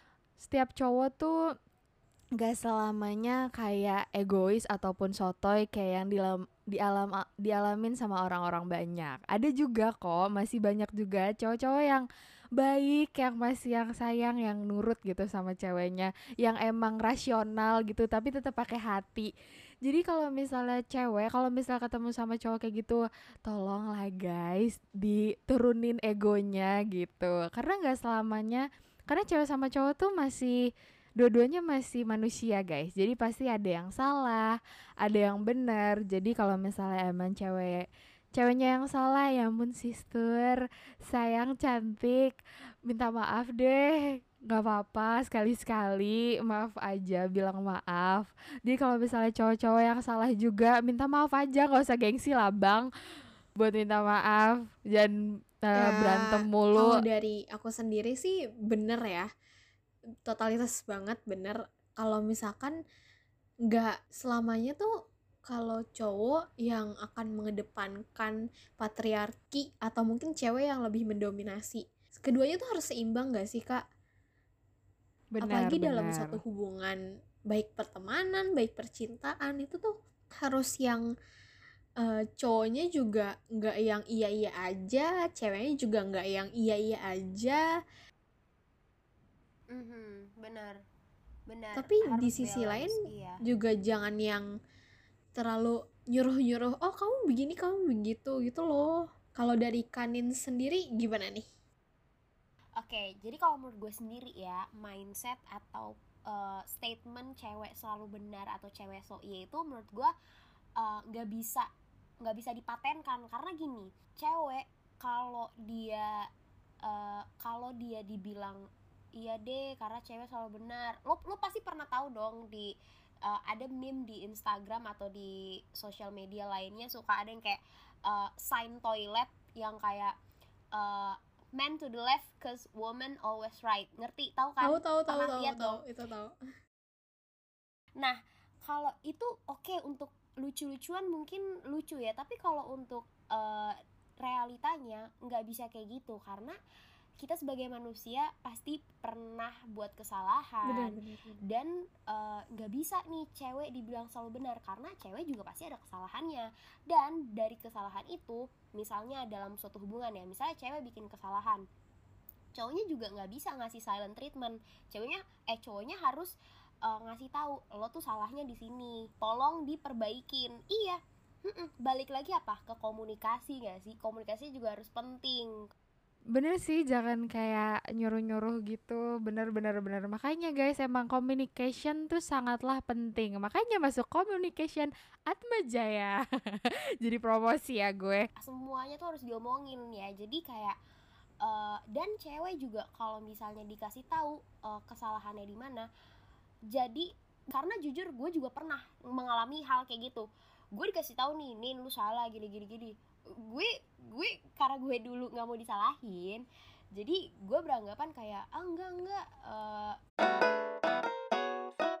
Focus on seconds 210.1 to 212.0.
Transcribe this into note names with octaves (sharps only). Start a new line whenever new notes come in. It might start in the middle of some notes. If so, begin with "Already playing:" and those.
G3 A3 B3 F4 F#4
A3 D4 G#4 B4
E3 G3 B3
A#4 C5
B3 F#4 G#4 C#5
E4 F#4 D#5